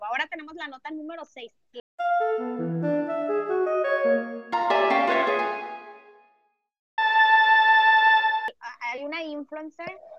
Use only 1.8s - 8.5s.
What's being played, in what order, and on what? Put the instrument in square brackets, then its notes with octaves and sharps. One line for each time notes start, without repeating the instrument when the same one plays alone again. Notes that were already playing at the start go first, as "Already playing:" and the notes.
[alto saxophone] F5
A4
B3
E3
D4
E5
G#4
F#4
D#5
C#5
A#3
[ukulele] F4 A#5
G4 D5 E5 G#5
C#4 F5 G5
F4 B4 C#5 E5
G#4
G#5
[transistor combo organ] A5